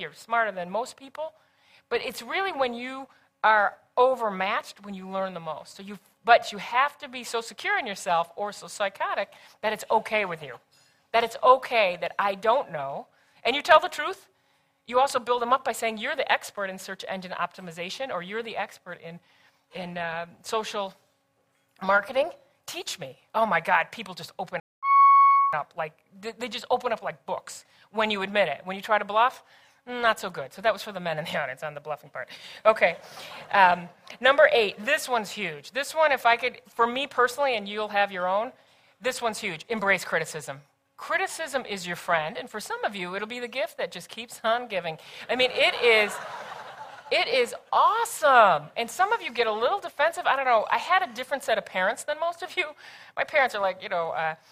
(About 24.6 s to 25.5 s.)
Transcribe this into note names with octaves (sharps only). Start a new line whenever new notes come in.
C#6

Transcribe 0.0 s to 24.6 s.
you're smarter than most people, but it's really when you are overmatched when you learn the most. So you but you have to be so secure in yourself or so psychotic that it's okay with you. That it's okay that I don't know. And you tell the truth. You also build them up by saying, You're the expert in search engine optimization, or you're the expert in, in uh, social marketing. Teach me. Oh my God, people just open